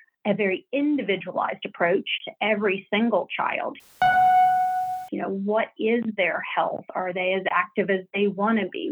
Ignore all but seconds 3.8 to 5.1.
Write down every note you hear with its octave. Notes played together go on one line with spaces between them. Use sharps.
F#5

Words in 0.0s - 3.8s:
a very individualized approach to every single child.